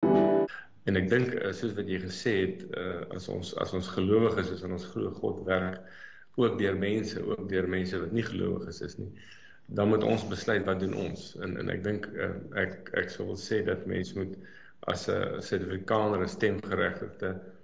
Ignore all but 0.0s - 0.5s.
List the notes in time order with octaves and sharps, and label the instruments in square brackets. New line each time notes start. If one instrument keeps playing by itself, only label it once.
[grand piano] D3 [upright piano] E3 G3 B3 E4 G4